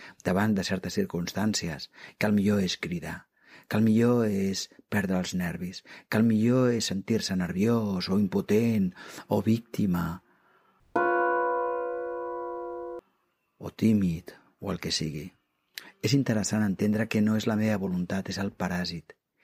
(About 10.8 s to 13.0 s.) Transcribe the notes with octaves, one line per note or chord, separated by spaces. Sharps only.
F4 B4 C#5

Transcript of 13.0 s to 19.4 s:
o tímid o el que sigui. És interessant entendre que no és la meva voluntat, és el paràsit.